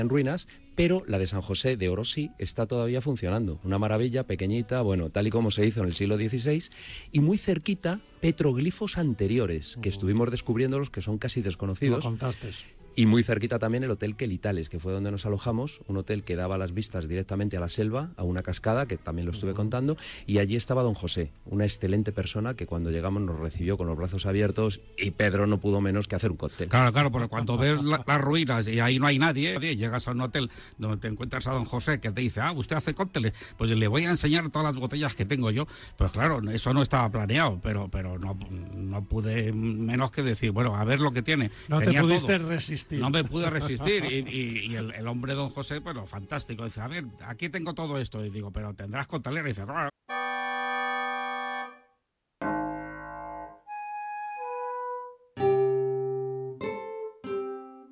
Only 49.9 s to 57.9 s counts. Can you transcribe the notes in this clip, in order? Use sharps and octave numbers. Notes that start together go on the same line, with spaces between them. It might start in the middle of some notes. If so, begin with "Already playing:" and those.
B3 D5 G5 C#6
G#1
G#5
B4
C3 G4
A4 C5
C4 G4